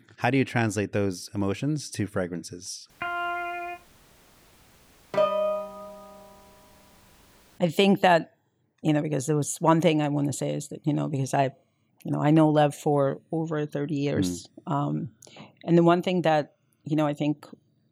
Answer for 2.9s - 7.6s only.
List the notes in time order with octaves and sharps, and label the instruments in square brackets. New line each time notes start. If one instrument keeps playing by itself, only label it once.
[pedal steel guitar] F4
[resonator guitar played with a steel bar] G3 D#5